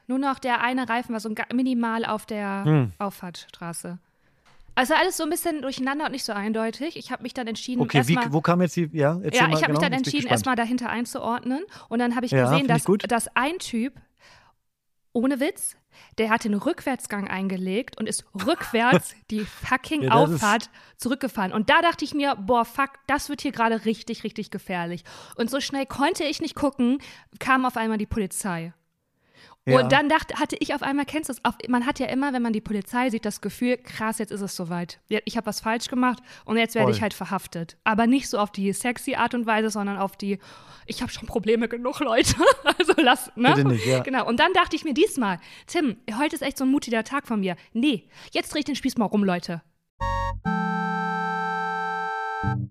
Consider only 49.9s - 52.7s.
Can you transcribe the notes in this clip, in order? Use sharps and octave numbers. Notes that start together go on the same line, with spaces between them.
F#1 C#5 A#5
F3 G#3 A4 G5
G2 B2